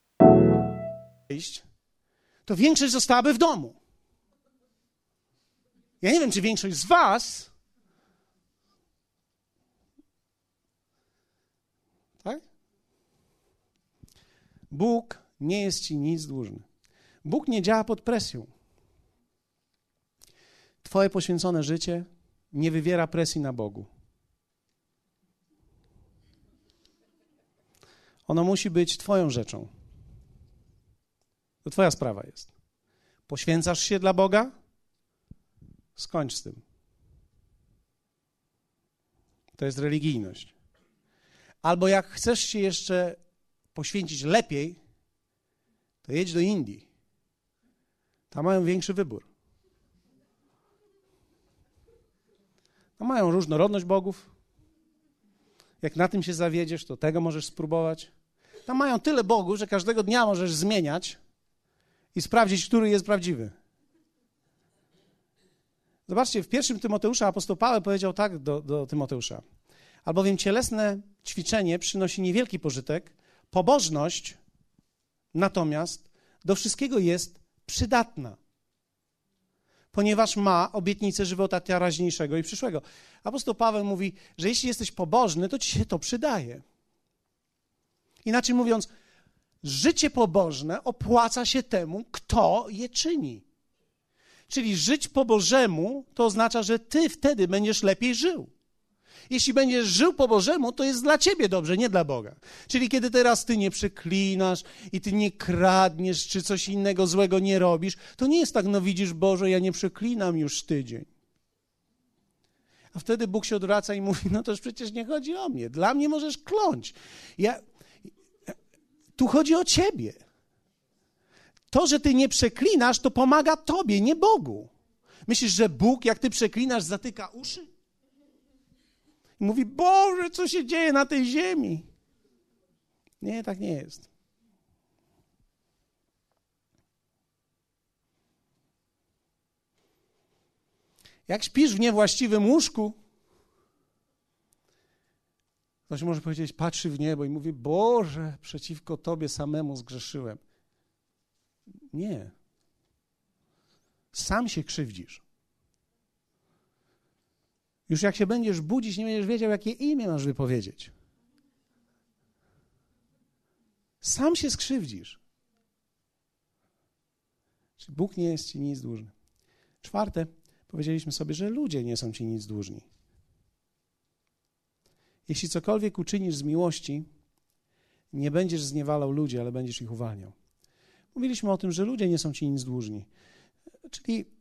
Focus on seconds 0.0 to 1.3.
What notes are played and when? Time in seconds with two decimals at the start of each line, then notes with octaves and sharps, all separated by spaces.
0.20 E2 B2 F#3 A3 E5